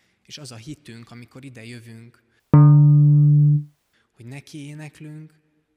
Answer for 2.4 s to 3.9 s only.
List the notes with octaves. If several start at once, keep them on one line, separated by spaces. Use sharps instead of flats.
D3